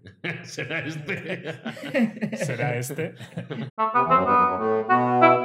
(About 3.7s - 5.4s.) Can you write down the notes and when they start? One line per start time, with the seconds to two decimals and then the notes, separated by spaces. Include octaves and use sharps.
3.79 A3
3.95 C3 B3
4.05 E2 E3
4.10 C4
4.16 F#2 F#3
4.26 G2 G3 B3
4.37 F#2 F#3
4.47 F#2 F#3
4.58 A2 A3
4.90 B2 B3 F#4
5.22 E4